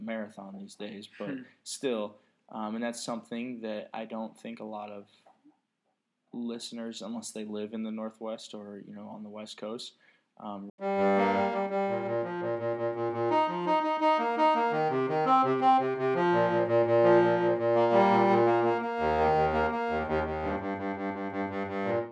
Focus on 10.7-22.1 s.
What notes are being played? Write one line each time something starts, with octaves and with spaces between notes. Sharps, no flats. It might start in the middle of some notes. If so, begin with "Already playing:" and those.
G3
G2
A#3
G3
G3
G3
A#2
A#2
F3
A#2
A#2
A#2
A#2
A#2
D#4
F3
D#4
D#4
D#4
A#3
D#4
A#3
D#3
C3
D#3
C4
C3
C4
C3
C3
F3
A#2
A#2
A#2
A#2
F3
A#2
A#2
A#2
A#3
G3
A#2
A#2
A#3
A#3
A#3
D#2
D#3
D#2
A#3
A#3
D#2
D#2
D#2
G2
G2
G2
G2
G2
G2
G2
G2
A#2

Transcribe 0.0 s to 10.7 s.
the marathon these days, but Hmm. still, um, and that's something that I don't think a lot of listeners, unless they live in the Northwest or you know on the West Coast, um,